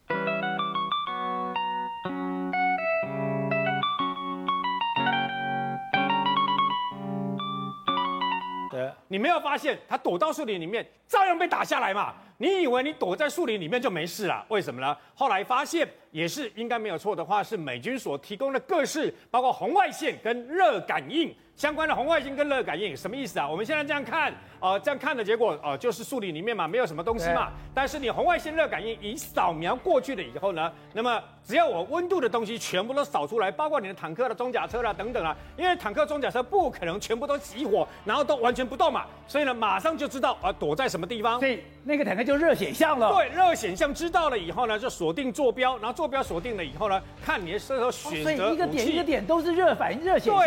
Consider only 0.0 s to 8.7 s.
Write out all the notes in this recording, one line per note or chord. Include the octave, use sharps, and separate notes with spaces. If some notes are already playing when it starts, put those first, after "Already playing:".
E3 G3 C#4 B4
E5
F#5
D6
C#6
D6
F#3 B3 C#6
A#5
F#3 C#4
F#5
E5
C#3 E3 G3
E5
F#5
D6
F#3 C#4 C#6
C#6
C#6
B5
A#5
C#3 F#3 A#3 C#4 A#5
F#5
G5
G5
D3 G3 C#4 G5
A#5
B5
C#6
B5
C#6
B5
C#3 G3
D6
F#3 C#4 D6
B5
C#6
B5
A#5
B5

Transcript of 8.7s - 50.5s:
对，你没有发现他躲到树林里面照样被打下来嘛？你以为你躲在树林里面就没事了？为什么呢？后来发现也是应该没有错的话，是美军所提供的各式包括红外线跟热感应。相关的红外线跟热感应，什么意思啊？我们现在这样看，哦、呃，这样看的结果，哦、呃，就是树林里面嘛，没有什么东西嘛。但是你红外线热感应一扫描过去了以后呢，那么只要我温度的东西全部都扫出来，包括你的坦克的装甲车啦等等啊，因为坦克装甲车不可能全部都熄火，然后都完全不动嘛，所以呢，马上就知道啊、呃、躲在什么地方。所以那个坦克就热显像了。对，热显像知道了以后呢，就锁定坐标，然后坐标锁定了以后呢，看你的射手选择、哦、所以一个点一个点都是热反应热显像。